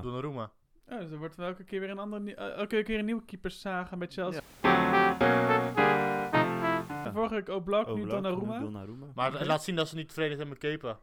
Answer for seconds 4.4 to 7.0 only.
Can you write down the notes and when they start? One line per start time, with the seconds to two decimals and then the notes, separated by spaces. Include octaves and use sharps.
4.64 F2 D3 F#3 A3 C4 G4
4.93 G4
5.21 B2 F#3 A#3 C#4
5.48 A4
5.76 D3 G3 A#3 G#4
6.33 C3 F3 A3 D#4
6.61 E4
6.90 D3